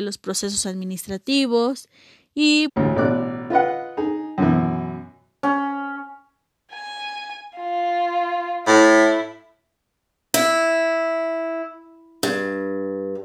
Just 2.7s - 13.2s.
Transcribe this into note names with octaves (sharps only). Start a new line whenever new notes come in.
A1 D2
A1 B2 D5 D6 F#6
F4 B4 D#5 F#5
D#4 G#4
F#2 B2 E3
C#4
G#5
F4
A2 E4
E4
G2